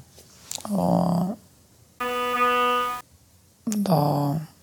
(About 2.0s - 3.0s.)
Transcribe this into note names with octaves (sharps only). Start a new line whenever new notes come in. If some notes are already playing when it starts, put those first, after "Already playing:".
Already playing: B3
B3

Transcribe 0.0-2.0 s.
Og